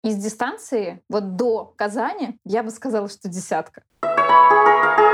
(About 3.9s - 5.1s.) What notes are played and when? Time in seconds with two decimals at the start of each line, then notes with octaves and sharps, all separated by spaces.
4.03 E5
4.17 C#5
4.29 B5
4.50 G#4
4.66 A#4
4.83 F5
4.98 G#4